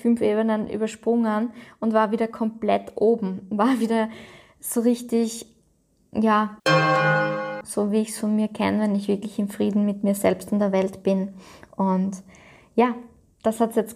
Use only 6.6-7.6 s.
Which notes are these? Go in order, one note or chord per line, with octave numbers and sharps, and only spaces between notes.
D#3 C5
G#3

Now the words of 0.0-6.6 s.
fünf Ebenen übersprungen und war wieder komplett oben, war wieder so richtig, ja,